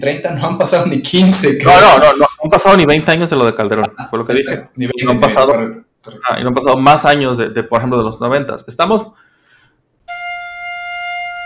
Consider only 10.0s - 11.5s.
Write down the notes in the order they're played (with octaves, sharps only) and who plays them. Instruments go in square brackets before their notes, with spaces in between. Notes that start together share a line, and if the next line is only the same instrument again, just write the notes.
[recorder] F5